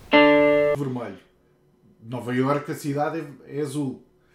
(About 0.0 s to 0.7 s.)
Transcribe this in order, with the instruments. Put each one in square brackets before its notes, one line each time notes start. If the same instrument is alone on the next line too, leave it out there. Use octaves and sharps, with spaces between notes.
[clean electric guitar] D3 D4